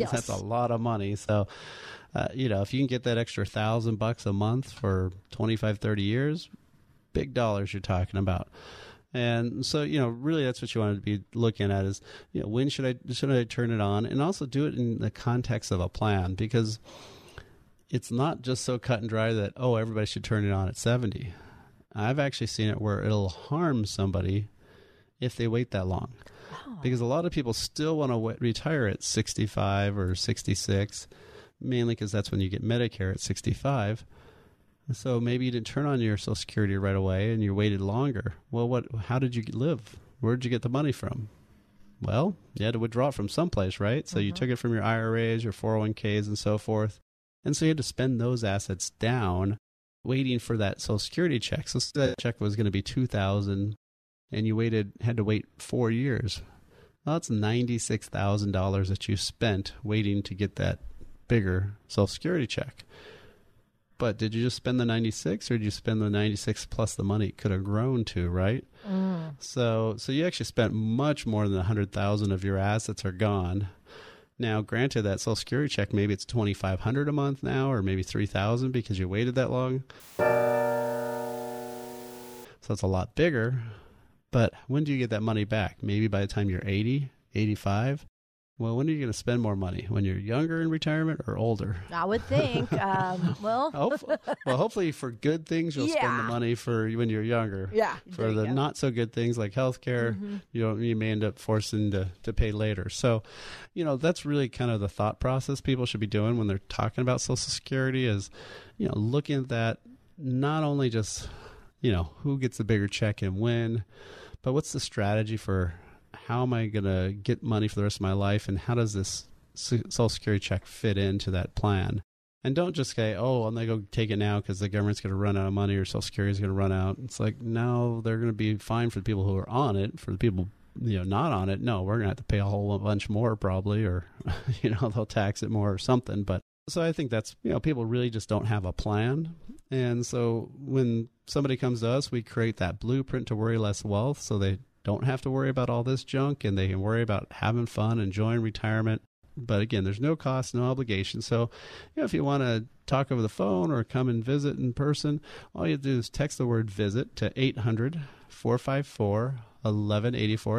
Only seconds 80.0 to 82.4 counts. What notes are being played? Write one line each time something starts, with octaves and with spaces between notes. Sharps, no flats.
B2 A#4 D5 A5